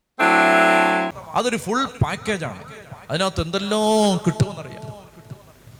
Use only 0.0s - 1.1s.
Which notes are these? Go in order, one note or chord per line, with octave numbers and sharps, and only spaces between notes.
F#3 A3 C4 D4 E4 E5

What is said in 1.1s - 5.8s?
അതൊരു ഫുൾ പാക്കേജാണ് അതിനകത്ത് എന്തെല്ലാം കിട്ടുമെന്നറിയാം.